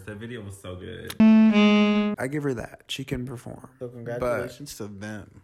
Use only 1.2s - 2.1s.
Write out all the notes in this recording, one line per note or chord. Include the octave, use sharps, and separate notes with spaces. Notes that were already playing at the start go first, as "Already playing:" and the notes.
Already playing: A3
G#3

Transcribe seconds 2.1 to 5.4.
I give her that. She can perform. so But congratulations to them.